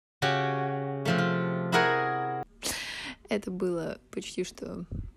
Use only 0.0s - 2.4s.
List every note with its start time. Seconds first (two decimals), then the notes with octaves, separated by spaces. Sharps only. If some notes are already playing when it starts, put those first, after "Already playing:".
0.22 C#3 C#4 F#4 G4
1.05 C3 F3 A3
1.18 F4
1.72 E4 F#4 G#4 A#4 F#5 G#5